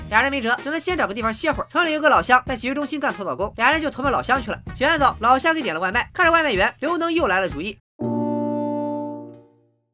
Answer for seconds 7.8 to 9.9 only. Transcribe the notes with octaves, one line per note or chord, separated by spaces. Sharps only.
A#2 D4 F#4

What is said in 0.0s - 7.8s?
俩人没辙，只能先找个地方歇会儿。城里有个老乡在洗浴中心干搓澡工，俩人就投奔老乡去了。洗完澡，老乡给。点了外卖，看着外卖员，刘能又来了主意。